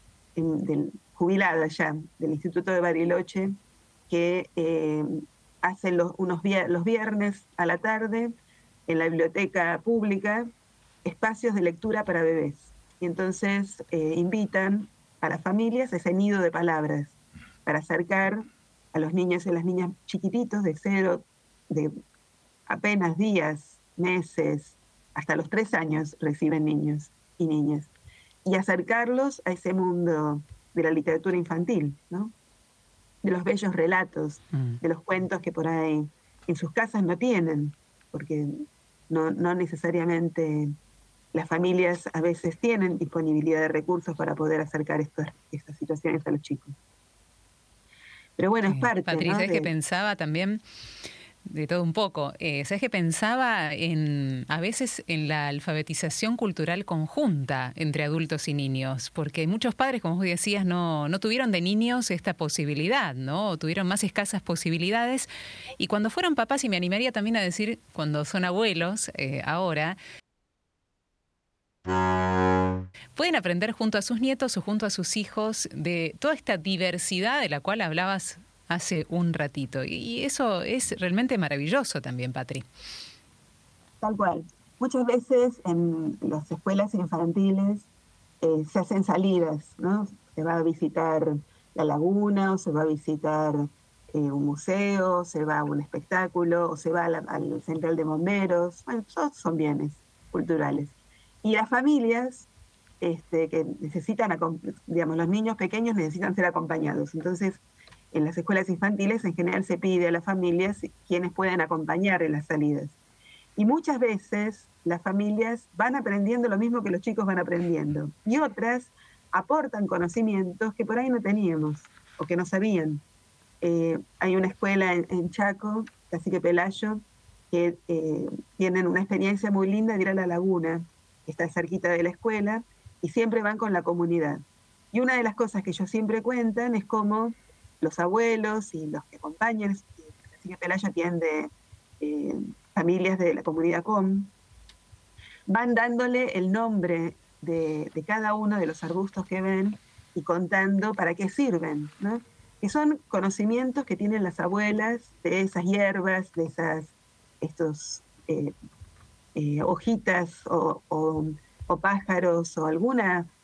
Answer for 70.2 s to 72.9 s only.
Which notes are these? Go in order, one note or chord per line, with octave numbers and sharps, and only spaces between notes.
F#2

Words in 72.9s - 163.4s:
pueden aprender junto a sus nietos o junto a sus hijos de toda esta diversidad de la cual hablabas hace un ratito. Y eso es realmente maravilloso también, Patri. Tal cual. Muchas veces en las escuelas infantiles eh, se hacen salidas, ¿no? Se va a visitar la laguna o se va a visitar eh, un museo, se va a un espectáculo o se va al central de bomberos. Bueno, son bienes culturales. Y las familias este, que necesitan, digamos, los niños pequeños necesitan ser acompañados. Entonces, en las escuelas infantiles en general se pide a las familias quienes puedan acompañar en las salidas. Y muchas veces las familias van aprendiendo lo mismo que los chicos van aprendiendo. Y otras aportan conocimientos que por ahí no teníamos o que no sabían. Eh, hay una escuela en, Chaco, Cacique Pelayo, que eh, tienen una experiencia muy linda de ir a la laguna, que está cerquita de la escuela, y siempre van con la comunidad. Y una de las cosas que ellos siempre cuentan es cómo los abuelos y los que acompañan, así que Pelayo atiende eh, familias de la comunidad COM, van dándole el nombre de, cada uno de los arbustos que ven y contando para qué sirven, que son conocimientos que tienen las abuelas de esas hierbas, de esas estos eh, eh, hojitas o, pájaros o alguna